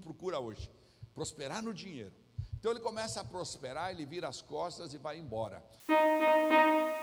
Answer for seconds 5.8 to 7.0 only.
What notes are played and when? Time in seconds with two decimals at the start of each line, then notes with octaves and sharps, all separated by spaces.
5.89 D#4
6.20 D#4
6.50 D#4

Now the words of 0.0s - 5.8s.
procura hoje: prosperar no dinheiro. Então ele começa a prosperar, ele vira as costas e vai embora.